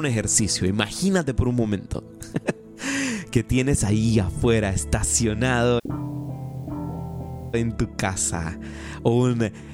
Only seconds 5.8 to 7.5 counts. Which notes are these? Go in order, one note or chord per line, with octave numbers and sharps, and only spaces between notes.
C4
E1 D2 C3 D4
C4
E1 E2 C3 D4
A#3
C4
C4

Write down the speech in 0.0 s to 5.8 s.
un ejercicio. Imagínate por un momento que tienes ahí afuera estacionado